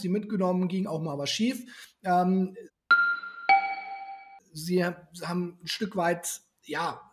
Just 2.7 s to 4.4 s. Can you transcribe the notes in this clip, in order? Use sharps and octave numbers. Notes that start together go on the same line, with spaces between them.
F6
G5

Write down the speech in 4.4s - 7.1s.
sie haben ein Stück weit, ja,